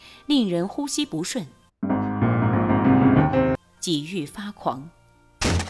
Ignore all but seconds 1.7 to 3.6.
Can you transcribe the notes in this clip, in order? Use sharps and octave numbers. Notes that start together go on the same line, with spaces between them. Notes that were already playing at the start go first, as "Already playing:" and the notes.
G2
G#1 G#2
A#1 A#2
G#2
A#1 A#2
G#1 G#2
C2 C3
C#2 C#3
D#2 D#3
C3 C4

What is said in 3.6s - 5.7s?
几欲发狂。